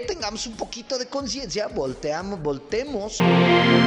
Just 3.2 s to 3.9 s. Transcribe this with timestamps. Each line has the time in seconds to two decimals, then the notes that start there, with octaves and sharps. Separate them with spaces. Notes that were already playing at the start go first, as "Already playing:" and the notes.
Already playing: F2 C3 F3 A#3
3.46 C6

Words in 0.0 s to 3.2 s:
tengamos un poquito de conciencia, voltemos